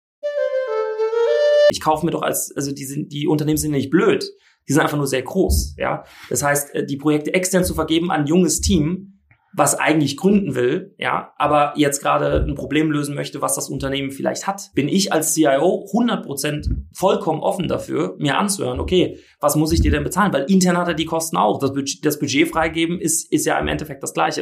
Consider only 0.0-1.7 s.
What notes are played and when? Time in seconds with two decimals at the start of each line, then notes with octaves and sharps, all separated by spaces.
0.23 D5
0.38 C5
0.52 C5
0.68 A4
0.98 A4
1.12 A#4
1.27 D5